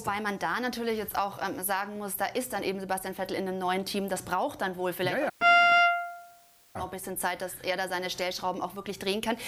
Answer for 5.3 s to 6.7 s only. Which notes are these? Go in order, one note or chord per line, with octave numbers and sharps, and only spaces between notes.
F5